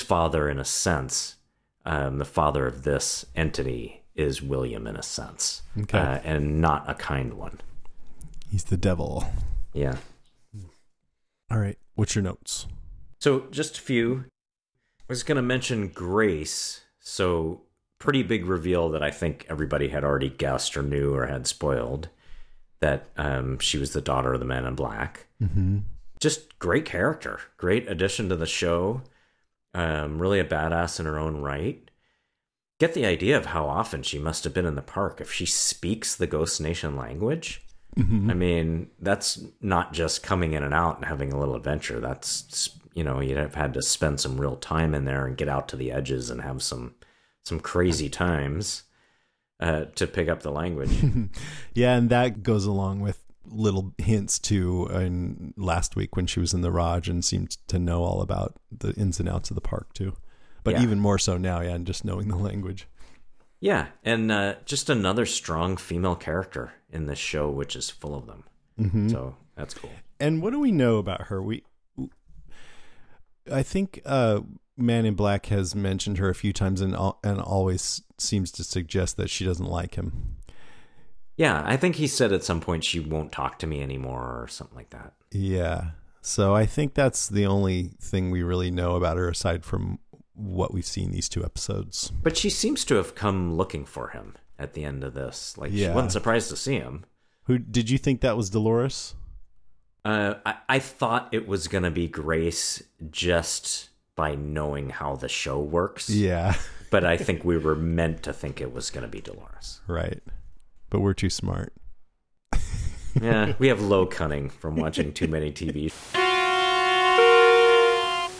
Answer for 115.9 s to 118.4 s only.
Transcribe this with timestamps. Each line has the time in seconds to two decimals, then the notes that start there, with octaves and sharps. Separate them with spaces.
116.15 F4 F#4
117.18 A#4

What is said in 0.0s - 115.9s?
father, in a sense, um, the father of this entity, is William in a sense, Okay. uh, and not a kind one. He's the devil. Yeah. All right. What's your notes? So just a few. I was going to mention Grace. So pretty big reveal that I think everybody had already guessed or knew or had spoiled that um, she was the daughter of the Man in Black. Mm-hmm. Just great character, great addition to the show. Um, really a badass in her own right. Get the idea of how often she must have been in the park if she speaks the Ghost Nation language. I mean, that's not just coming in and out and having a little adventure. That's you know, you'd have had to spend some real time in there and get out to the edges and have some some crazy times uh, to pick up the language. Yeah, and that goes along with little hints to In last week when she was in the Raj and seemed to know all about the ins and outs of the park too, but Yeah. even more so now. Yeah, and just knowing the language. yeah, and uh, just another strong female character in this show, which is full of them. So that's cool. And what do we know about her? We, I think, uh, Man in Black has mentioned her a few times and and always seems to suggest that she doesn't like him. Yeah, I think he said at some point she won't talk to me anymore or something like that. Yeah. So I think that's the only thing we really know about her aside from what we've seen these two episodes. But she seems to have come looking for him at the end of this. Like she wasn't surprised to see him. Who did you think that was Dolores? Uh, I, I thought it was going to be Grace just by knowing how the show works. Yeah. But I think we were meant to think it was going to be Dolores. Right. But we're too smart. Yeah, we have low cunning from watching too many TV